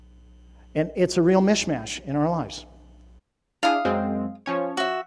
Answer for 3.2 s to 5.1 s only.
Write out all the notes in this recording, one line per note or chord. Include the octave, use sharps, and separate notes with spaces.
D4 E4 G#4 F5 D#6
F#2 G#3 C4
F3 C#4 C#5
F#4 E5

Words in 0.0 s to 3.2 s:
And it's a real mishmash in our lives.